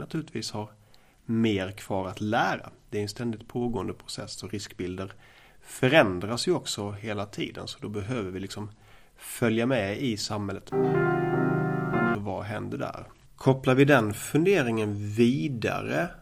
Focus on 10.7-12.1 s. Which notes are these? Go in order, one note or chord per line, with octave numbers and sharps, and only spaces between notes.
C3 D#3 F#3 G4
F#4
F4
F#4
C3 D#3 F#3
A#2 F#3 F4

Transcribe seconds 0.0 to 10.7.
naturligtvis har mer kvar att lära. Det är en ständigt pågående process och riskbilder förändras ju också hela tiden. Så då behöver vi liksom följa med i samhället